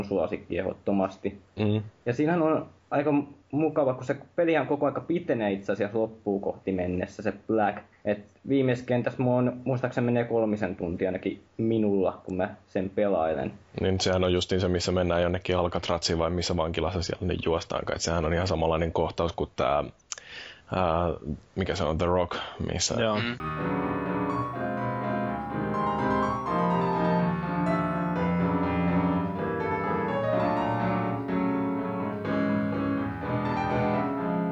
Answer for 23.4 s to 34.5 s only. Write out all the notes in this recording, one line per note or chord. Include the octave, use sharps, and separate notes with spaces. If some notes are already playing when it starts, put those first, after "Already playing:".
Already playing: D#2 D#6
C#3 F#3 B3 D4
D#2
C#3 F#3 B3 D4
B2 C#6
G#3 C4 F4
B2 B5
G#3 C4 F4
D2
C3 D#3 G#3 C4
D2 C6
A#5
C3 D#3 G#3 C4 B5
C6
C3 C#6
F3 A#3 D#4 C6
B5
C3 A#5
A5
F3 A#3 D#4 G#5
A5
D#2
F3
D3
D#2 E5
D3 F3
F2 B4
C#3 F#3 B3 D4
F2
C#3 F#3 B3 D4
G2
E3 G3 A#3
G2 A4
A4
E3 G3 A#3 G#4
A4
A#2 C#5
D#5
F#3 A3 D4 F4
A5
A#2 A#5
F#3 A3 D4 F4
C#3
F#3 A3 C#4
C#3
F#3 A3 C#4
G#2
E3 G#3 C#4
G#2
E3 G#3 C#4
E2
B2 G#3 B3 D4
E2 A5
G5
B2 G#3 B3 D4 F#5
C#3 E5
F3 G#3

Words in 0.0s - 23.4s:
suosikki ehdottomasti. Mm. Ja siinähän on aika mukava, kun se pelihän koko aika pitenee itse asiassa loppuu kohti mennessä, se Black. Et viimeisessä kentässä mulla on, muistaakseni menee kolmisen tuntia ainakin minulla, kun mä sen pelailen. Niin sehän on justiin se, missä mennään jonnekin Alcatraziin vai missä vankilassa siellä ne juostaankaan. Sehän on ihan samanlainen kohtaus kuin tämä Uh, mikä se on, The Rock, missä Joo. Mm.